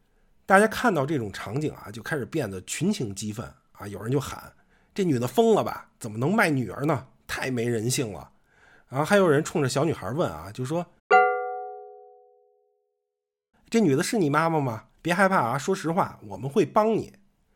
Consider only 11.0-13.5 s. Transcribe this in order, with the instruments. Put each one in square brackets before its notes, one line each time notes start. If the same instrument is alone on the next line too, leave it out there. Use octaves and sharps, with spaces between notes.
[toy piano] G#4 B4 F#5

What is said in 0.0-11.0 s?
大家看到这种场景啊就开始变得群情激愤。啊！有人就喊：“这女的疯了吧？怎么能卖女儿呢？太没人性了！”然后还有人冲着小女孩问：“啊，就说